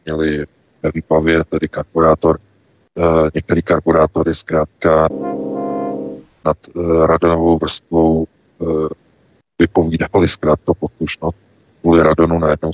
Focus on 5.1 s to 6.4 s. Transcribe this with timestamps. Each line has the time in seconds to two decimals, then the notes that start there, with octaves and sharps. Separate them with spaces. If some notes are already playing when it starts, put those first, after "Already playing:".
Already playing: C#2 C3 D#3
5.22 F4
5.55 F4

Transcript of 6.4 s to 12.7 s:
nad radonovou vrstvou vypovídali zkrátka poslušnost. Kvůli radonu najednou